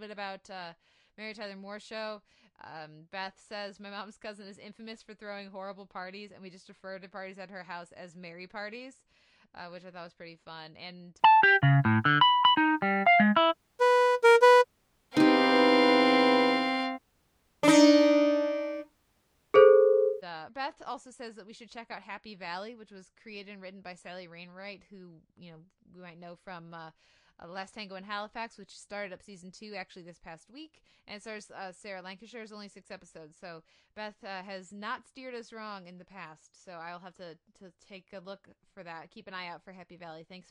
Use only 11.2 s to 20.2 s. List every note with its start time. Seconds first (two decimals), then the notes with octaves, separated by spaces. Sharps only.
11.24 A5
11.43 G4
11.63 C#3
11.85 A2
12.05 D3
12.21 B5
12.45 B5
12.57 D#4
12.82 G3
13.06 F5
13.20 G#3
13.36 E4
13.80 B4
14.24 A#4
14.42 B4
15.17 E2 C4 D#4 G4 B4 F5
17.63 D4 D#4
19.54 G#4 A4 C5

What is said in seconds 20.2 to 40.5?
uh, Beth also says that we should check out Happy Valley, which was created and written by Sally Wainwright, who you know we might know from uh, uh, Last Tango in Halifax, which started up season two actually this past week, and stars uh, Sarah Lancashire. It's only six episodes, so Beth uh, has not steered us wrong in the past. So I'll have to to take a look for that. Keep an eye out for Happy Valley. Thanks,